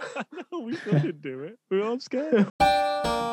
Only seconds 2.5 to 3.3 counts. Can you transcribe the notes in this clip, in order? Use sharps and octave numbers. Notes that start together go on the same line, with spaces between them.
D4 G5
A#3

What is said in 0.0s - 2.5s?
no, we still didn't do it. We were all scared.